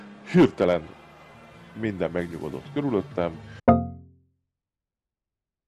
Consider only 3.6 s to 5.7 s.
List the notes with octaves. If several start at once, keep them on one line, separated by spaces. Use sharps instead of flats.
F2 C3 A#3 F5 D#6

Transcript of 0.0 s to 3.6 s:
Hirtelen minden megnyugodott körülöttem,